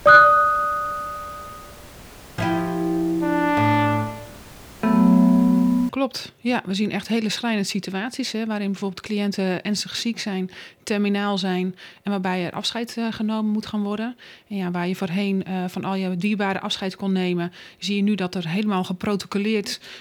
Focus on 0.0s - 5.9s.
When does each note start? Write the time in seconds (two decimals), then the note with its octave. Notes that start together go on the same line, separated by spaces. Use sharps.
0.06 D5 D#6 F#6
2.38 F3 E4 G4
3.22 D4
3.57 A2
4.83 F#3 A3 B3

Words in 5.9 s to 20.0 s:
Klopt, ja. We zien echt hele schrijnende situaties hè, waarin bijvoorbeeld cliënten ernstig ziek zijn, terminaal zijn en waarbij er afscheid uh, moet gaan worden. En ja, waar je voorheen uh, van al je dierbare afscheid kon nemen, zie je nu dat er helemaal geprotocoleerd